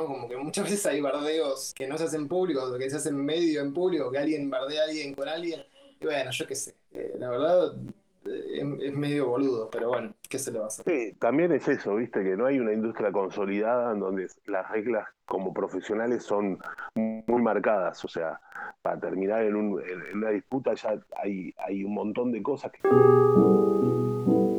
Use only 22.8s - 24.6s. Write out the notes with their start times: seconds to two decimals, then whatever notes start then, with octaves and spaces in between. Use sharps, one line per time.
22.85 G4
22.91 B2 G#4
23.35 G3 B3 E4 A4
23.81 B2
24.26 G3 B3 E4 A4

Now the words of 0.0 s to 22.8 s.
Como que muchas veces hay bardeos que no se hacen públicos, que se hacen medio en público, que alguien bardea a alguien con alguien. Y bueno, yo qué sé. eh, la verdad eh, es, medio boludo, pero bueno, ¿qué se le va a hacer? También es eso, viste, que no hay una industria consolidada en donde las reglas como profesionales son muy marcadas. O sea, para terminar en, un- en- una disputa ya hay, hay un montón de cosas que